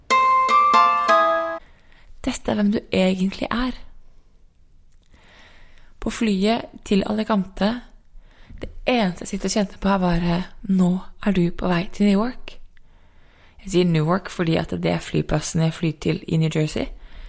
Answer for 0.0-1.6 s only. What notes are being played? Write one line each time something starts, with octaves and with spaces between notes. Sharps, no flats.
C5
C5 D6
C5 F5 A5 D6
E4 G#5 D#6